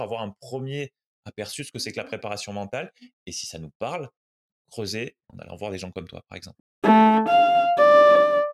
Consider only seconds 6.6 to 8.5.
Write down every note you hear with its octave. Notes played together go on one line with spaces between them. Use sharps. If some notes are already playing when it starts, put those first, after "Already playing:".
A3
F5
D5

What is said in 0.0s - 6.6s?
avoir un premier aperçu de ce que c'est que la préparation mentale et si ça nous parle creuser en allant voir des gens comme toi par exemple.